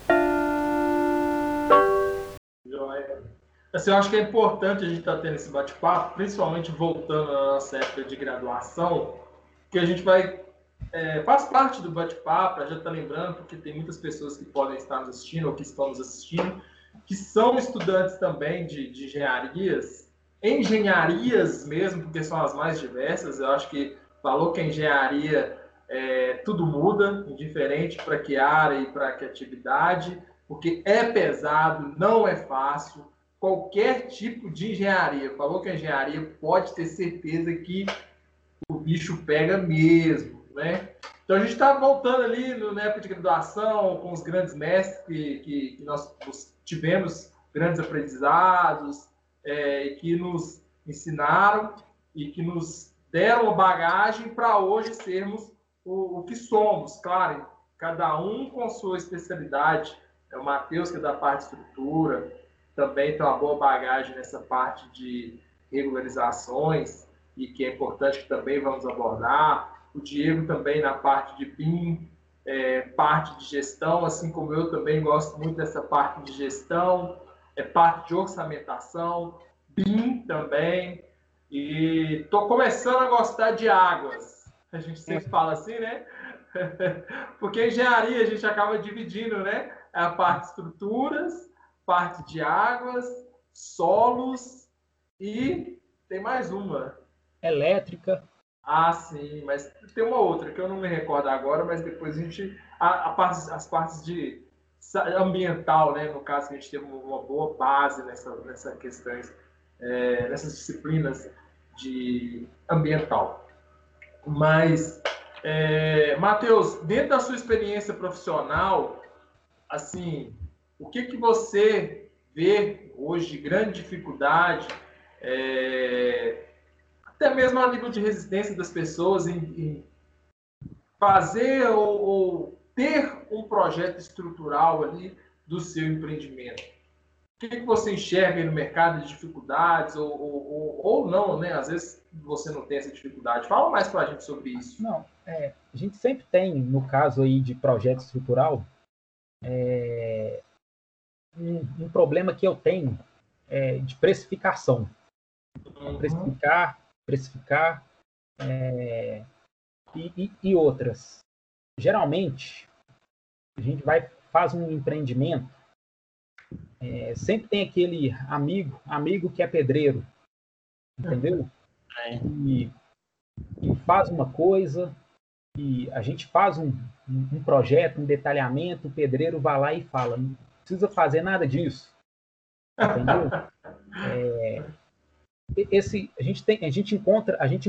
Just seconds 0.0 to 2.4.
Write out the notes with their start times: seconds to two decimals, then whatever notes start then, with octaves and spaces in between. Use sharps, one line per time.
0.10 D4 F4 E5
1.70 G4 B4 D5 C#6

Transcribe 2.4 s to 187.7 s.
Assim, eu acho que é importante a gente estar tá tendo esse bate-papo, principalmente voltando à nossa época de graduação, que a gente vai. É, faz parte do bate-papo, a gente está lembrando, porque tem muitas pessoas que podem estar nos assistindo ou que estão nos assistindo, que são estudantes também de, de engenharias, engenharias mesmo, porque são as mais diversas. Eu acho que falou que a engenharia é, tudo muda, indiferente para que área e para que atividade, porque é pesado, não é fácil. Qualquer tipo de engenharia, falou que a engenharia pode ter certeza que o bicho pega mesmo, né? Então a gente está voltando ali no, na época de graduação com os grandes mestres que, que, nós tivemos grandes aprendizados é, que nos ensinaram e que nos deram a bagagem para hoje sermos o, o, que somos, claro, cada um com sua especialidade. É o Matheus que é da parte de estrutura, também tem uma boa bagagem nessa parte de regularizações e que é importante que também vamos abordar. O Diego também na parte de PIN, é, parte de gestão, assim como eu também gosto muito dessa parte de gestão, é parte de orçamentação, BIM também, e estou começando a gostar de águas. A gente sempre fala assim, né? Porque engenharia a gente acaba dividindo, né? É a parte de estruturas, parte de águas, solos e tem mais uma. Elétrica. Ah, sim, mas tem uma outra que eu não me recordo agora, mas depois a gente. A, a parte, as partes de ambiental, né? No caso, que a gente teve uma boa base nessa, nessa questões, é, nessas disciplinas de ambiental. Mas, é, Matheus, dentro da sua experiência profissional, assim, o que que você vê hoje de grande dificuldade é, até mesmo a nível de resistência das pessoas em, em fazer ou, ou, ter um projeto estrutural ali do seu empreendimento. O que, que você enxerga no mercado de dificuldades ou, ou, ou, não, né? Às vezes você não tem essa dificuldade. Fala mais para a gente sobre isso. Não, é, a gente sempre tem, no caso aí de projeto estrutural, é, um, um, problema que eu tenho é, de precificação. Uhum. Precificar precificar é, e, e, e, outras. Geralmente, a gente vai faz um empreendimento, é, sempre tem aquele amigo, amigo que é pedreiro, entendeu? É. E, e, faz uma coisa, e a gente faz um, um projeto, um detalhamento, o pedreiro vai lá e fala, não precisa fazer nada disso, entendeu? É, esse a gente tem a gente encontra a gente